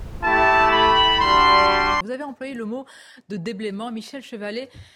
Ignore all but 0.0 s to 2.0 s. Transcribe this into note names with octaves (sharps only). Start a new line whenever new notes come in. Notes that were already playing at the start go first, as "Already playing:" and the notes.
A3 E4 G4 A5
B5
G3 D4 F#4 C6
C6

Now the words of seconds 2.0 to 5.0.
Vous avez employé le mot de déblaiement. Michel Chevalet,